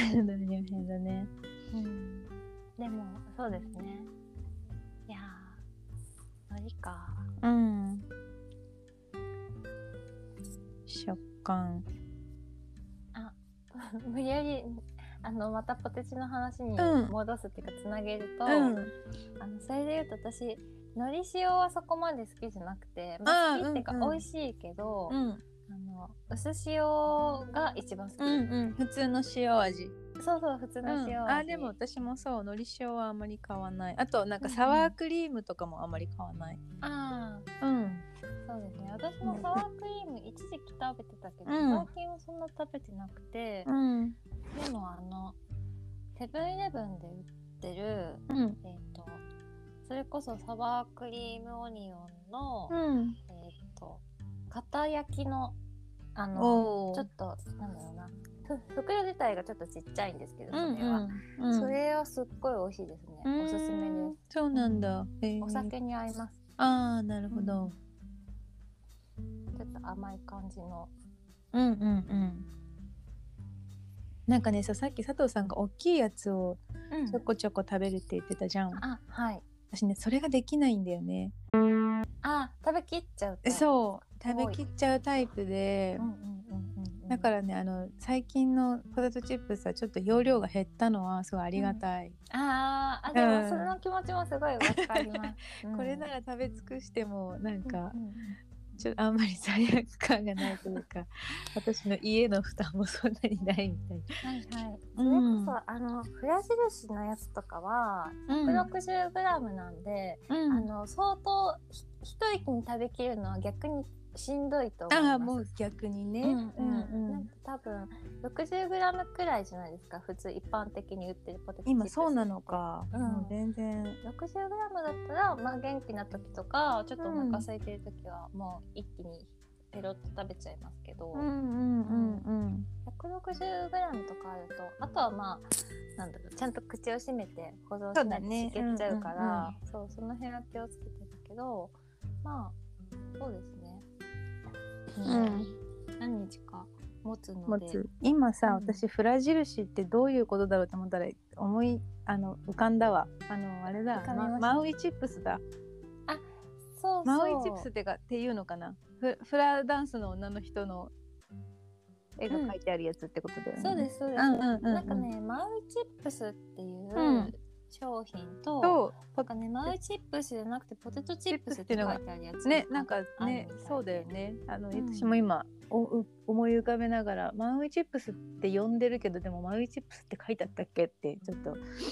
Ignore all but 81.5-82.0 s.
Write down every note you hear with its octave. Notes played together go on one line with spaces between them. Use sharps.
A3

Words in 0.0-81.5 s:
導入編だね。うんでもそうですね。いやー海苔か。うん。食感。無理やりあのまたポテチの話にうん。戻すっていうかつなげると、うん。あのそれで言うと私海苔塩はそこまで好きじゃなくて、まあ、好きっていうかうんうん。美味しいけど、うん。あの薄塩が一番好き、うんうん。普通の塩味そうそう普通の塩味、あでも私もそう海苔塩はあまり買わない。あとなんかサワークリームとかもあまり買わない。あうん。ーそうですね。私もサワークリーム一時期食べてたけど、うん。最近はそんな食べてなくて、うん。でもあのセブンイレブンで売ってるうん。えっ、とそれこそサワークリームオニオンの、うん。えっ、と片焼きのあのちょっとなんだろうな。ふ袋自体がちょっとちっちゃいんですけどそうんれは、うん。それはすっごい美味しいですね、うん。おすすめでそうなんだ、へー。すお酒に合います。ああなるほど、ちょっと甘い感じの。うんうんうん。なんかねささっき佐藤さんが大きいやつをちょこちょこ食べるって言ってたじゃん、あはい。私ねそれができないんだよね。